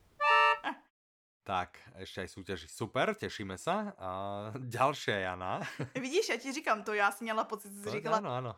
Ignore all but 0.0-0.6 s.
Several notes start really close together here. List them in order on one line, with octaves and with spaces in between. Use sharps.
D5 A5 A#5 A4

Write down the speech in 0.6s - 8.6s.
Tak, ještě aj súťaží. Super, těšíme se. A ďalšia Jana. Vidíš, já ti říkám to, já jsem měla pocit, že si říkala, ano, ano.